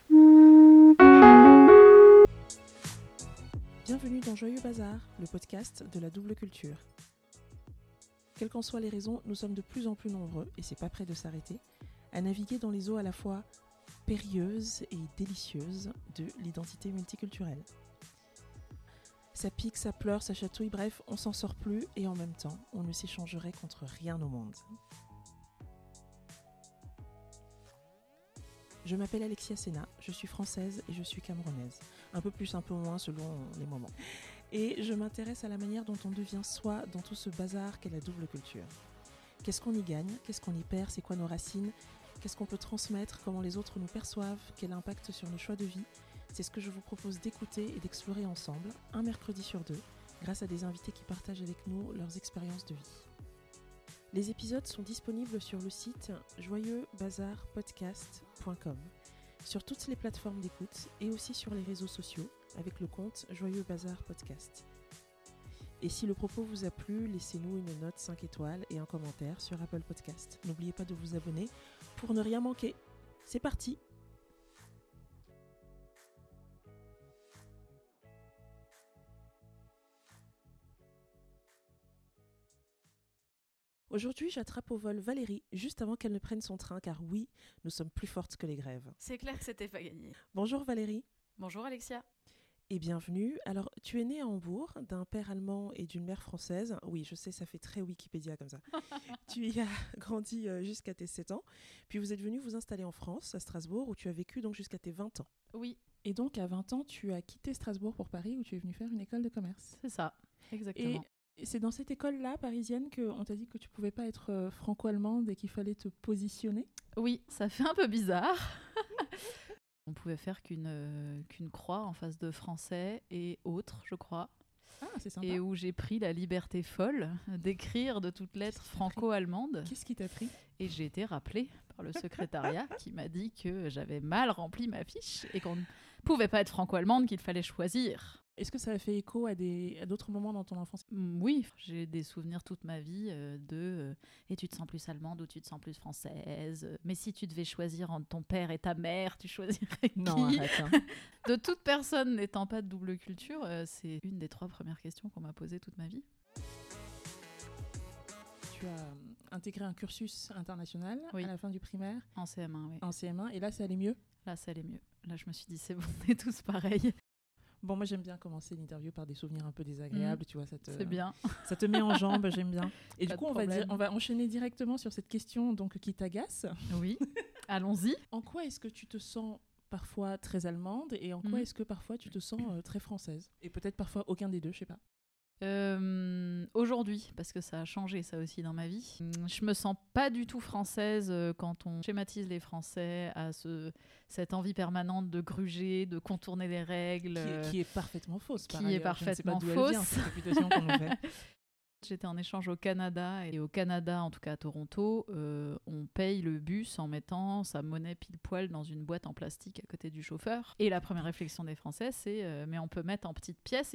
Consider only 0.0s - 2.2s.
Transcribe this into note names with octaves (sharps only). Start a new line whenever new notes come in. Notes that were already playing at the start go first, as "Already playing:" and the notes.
D#4
C#4 F#4
B3 G#4
C#4 F#4
F#4 G#4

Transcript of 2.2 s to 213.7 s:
Bienvenue dans Joyeux Bazar, le podcast de la double culture. Quelles qu'en soient les raisons, nous sommes de plus en plus nombreux, et c'est pas près de s'arrêter, à naviguer dans les eaux à la fois périlleuses et délicieuses de l'identité multiculturelle. Ça pique, ça pleure, ça chatouille, bref, on s'en sort plus et en même temps, on ne s'échangerait contre rien au monde. Je m'appelle Alexia Sena, je suis française et je suis camerounaise. Un peu plus, un peu moins selon les moments. Et je m'intéresse à la manière dont on devient soi dans tout ce bazar qu'est la double culture. Qu'est-ce qu'on y gagne? Qu'est-ce qu'on y perd? C'est quoi nos racines? Qu'est-ce qu'on peut transmettre? Comment les autres nous perçoivent? Quel impact sur nos choix de vie? C'est ce que je vous propose d'écouter et d'explorer ensemble, un mercredi sur deux, grâce à des invités qui partagent avec nous leurs expériences de vie. Les épisodes sont disponibles sur le site joyeuxbazarpodcast.com, sur toutes les plateformes d'écoute et aussi sur les réseaux sociaux avec le compte Joyeux Bazar Podcast. Et si le propos vous a plu, laissez-nous une note 5 étoiles et un commentaire sur Apple Podcast. N'oubliez pas de vous abonner pour ne rien manquer. C'est parti Aujourd'hui, j'attrape au vol Valérie juste avant qu'elle ne prenne son train, car oui, nous sommes plus fortes que les grèves. C'est clair que c'était pas gagné. Bonjour Valérie Bonjour Alexia. Et bienvenue. Alors, tu es née à Hambourg d'un père allemand et d'une mère française. Oui, je sais, ça fait très Wikipédia comme ça. tu y as grandi euh, jusqu'à tes 7 ans. Puis vous êtes venu vous installer en France, à Strasbourg, où tu as vécu donc jusqu'à tes 20 ans. Oui, Et donc, à 20 ans, tu as quitté Strasbourg pour Paris, où tu es venu faire une école de commerce. c'est ça. Exactement. Et c'est dans cette école-là, parisienne, qu'on t'a dit que tu pouvais pas être euh, franco-allemande et qu'il fallait te positionner? Oui, ça fait un peu bizarre. On pouvait faire qu'une euh, qu'une croix en face de français et autres, je crois. Ah, sympa. Et où j'ai pris la liberté folle d'écrire de toutes lettres franco-allemandes. Qu'est-ce qui t'a pris? Et j'ai été rappelée par le secrétariat qui m'a dit que j'avais mal rempli ma fiche et qu'on ne pouvait pas être franco-allemande, qu'il fallait choisir. Est-ce que ça a fait écho à des- à d'autres moments dans ton enfance? Mm, Oui, j'ai des souvenirs toute ma vie euh, de euh, et tu te sens plus allemande ou tu te sens plus française. euh, Mais si tu devais choisir entre ton père et ta mère, tu choisirais qui? arrête. hein. De toute personne n'étant pas de double culture, euh, c'est une des trois premières questions qu'on m'a posées toute ma vie. tu as intégré un cursus international Oui. à la fin du primaire? En CM1, oui. en CM1 et là ça allait mieux? Là, ça allait mieux. Là, je me suis dit, c'est bon, on est tous pareils. Bon, moi j'aime bien commencer l'interview par des souvenirs un peu désagréables, tu vois, ça te, C'est bien. ça te met en jambes, j'aime bien. Et Pas du coup, on va, dire, on va enchaîner directement sur cette question donc qui t'agace. Oui, allons-y. En quoi est-ce que tu te sens parfois très allemande et en quoi Mhm. est-ce que parfois tu te sens euh, très française? Et peut-être parfois aucun des deux, je sais pas. Euh, Aujourd'hui, parce que ça a changé ça aussi dans ma vie, hum, je me sens pas du tout française euh, quand on schématise les Français à ce, cette envie permanente de gruger, de contourner les règles. Qui, est, qui est parfaitement fausse. par qui est ailleurs. Je ne sais pas parfaitement elle vient, fausse. cette réputation qu'on fait. J'étais en échange au Canada et au Canada, en tout cas à Toronto, euh, on paye le bus en mettant sa monnaie pile poil dans une boîte en plastique à côté du chauffeur. Et la première réflexion des Français, c'est euh, mais on peut mettre en petites pièces